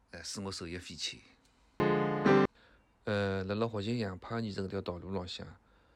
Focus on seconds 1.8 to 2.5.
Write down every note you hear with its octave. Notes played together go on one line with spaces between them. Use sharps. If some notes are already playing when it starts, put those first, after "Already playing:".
Already playing: D3 F3 G#3
D3 G3 C4 G4